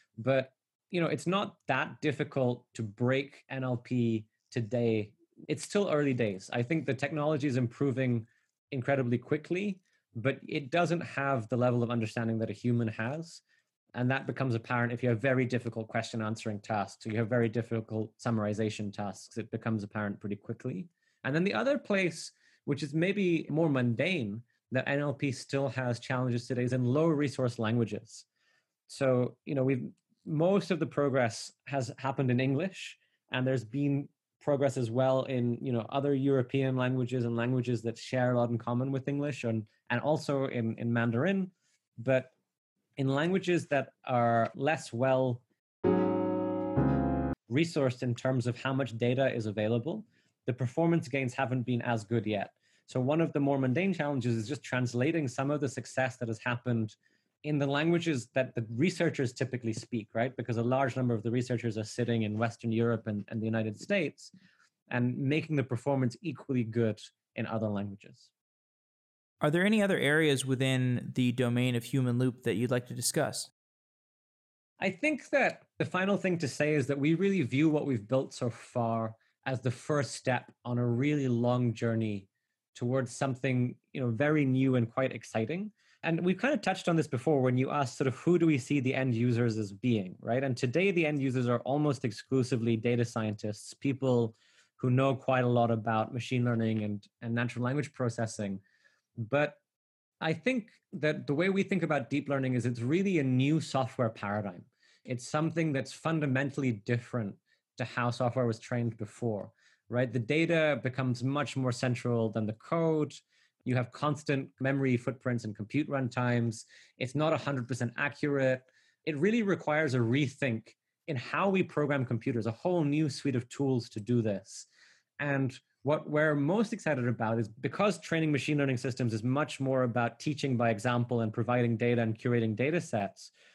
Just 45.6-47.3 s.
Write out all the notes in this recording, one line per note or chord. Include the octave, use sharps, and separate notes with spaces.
G#2 F#3 C#4 G#4
C#2 C#3 E3 C4